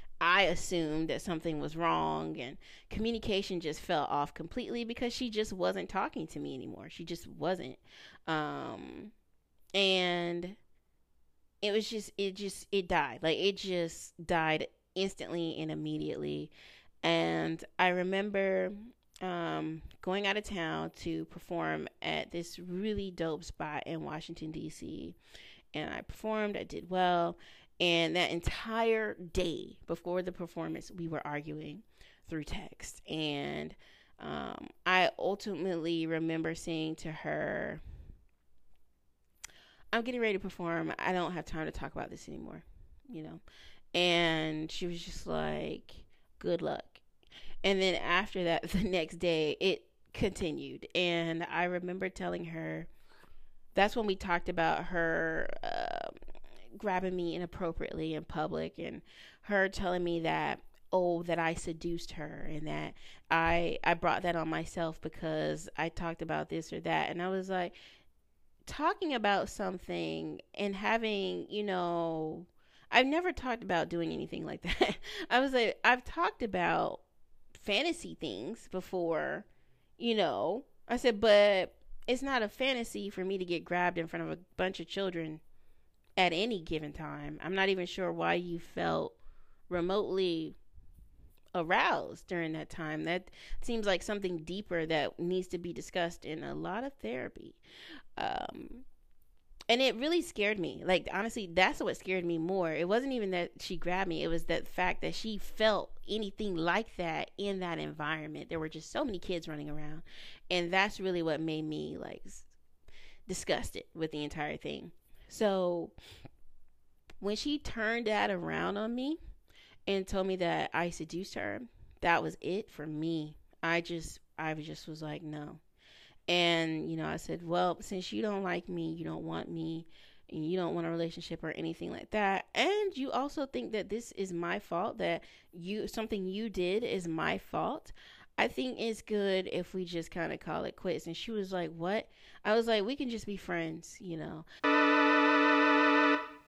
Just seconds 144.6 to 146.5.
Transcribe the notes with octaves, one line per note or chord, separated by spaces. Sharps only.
D4 A4 B4 D#5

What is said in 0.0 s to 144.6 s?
I assumed that something was wrong. And communication just fell off completely because she just wasn't talking to me anymore. She just wasn't. Um, and it was just, it just, it died. Like it just died instantly and immediately. And I remember um, going out of town to perform at this really dope spot in Washington, D.C. And I performed, I did well. And that entire day before the performance, we were arguing through text. And um, I ultimately remember saying to her, I'm getting ready to perform. I don't have time to talk about this anymore, you know? And she was just like, good luck. And then after that, the next day, it continued. And I remember telling her that's when we talked about her uh, grabbing me inappropriately in public and her telling me that oh that I seduced her and that I I brought that on myself because I talked about this or that and I was like talking about something and having you know I've never talked about doing anything like that. I was like, I've talked about fantasy things before, you know. I said, but it's not a fantasy for me to get grabbed in front of a bunch of children at any given time. I'm not even sure why you felt remotely aroused during that time. That seems like something deeper that needs to be discussed in a lot of therapy. Um, and it really scared me. Like honestly, that's what scared me more. It wasn't even that she grabbed me. It was the fact that she felt anything like that in that environment. There were just so many kids running around, and that's really what made me like disgusted with the entire thing. So when she turned that around on me and told me that I seduced her, that was it for me. I just I just was like, no. And, you know, I said, well, since you don't like me, you don't want me, and you don't want a relationship or anything like that, and you also think that this is my fault, that you something you did is my fault. I think it's good if we just kind of call it quits. And she was like, What? I was like, We can just be friends, you know?